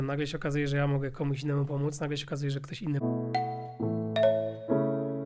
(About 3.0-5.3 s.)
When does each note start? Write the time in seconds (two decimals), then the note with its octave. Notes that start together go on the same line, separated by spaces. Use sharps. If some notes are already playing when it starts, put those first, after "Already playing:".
Already playing: B2 A3 E4
3.35 F#5
3.80 A2 E3 A3
4.16 E5
4.23 C#5
4.68 C#3 A3 C#4 E4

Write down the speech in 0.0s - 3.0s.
Nagle się okazuje, że ja mogę komuś innemu pomóc, nagle się okazuje, że ktoś inny